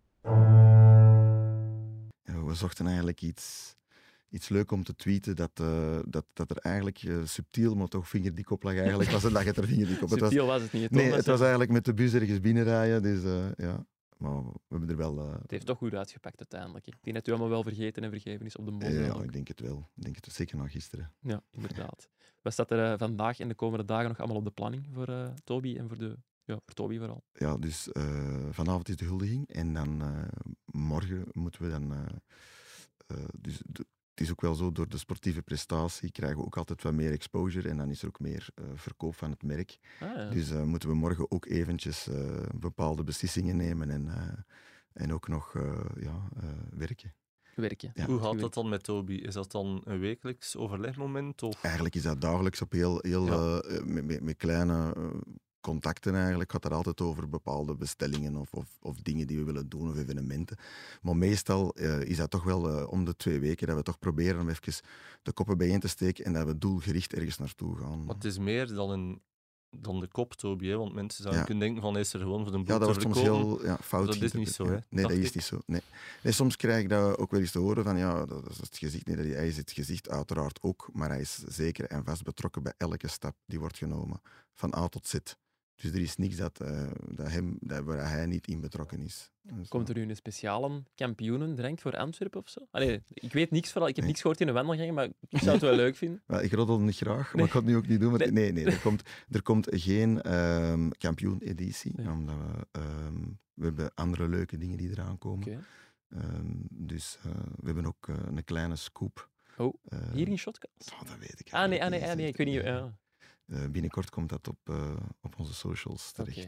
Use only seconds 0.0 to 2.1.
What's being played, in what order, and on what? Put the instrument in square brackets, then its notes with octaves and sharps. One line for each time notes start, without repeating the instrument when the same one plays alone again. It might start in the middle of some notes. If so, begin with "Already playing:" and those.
[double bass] A2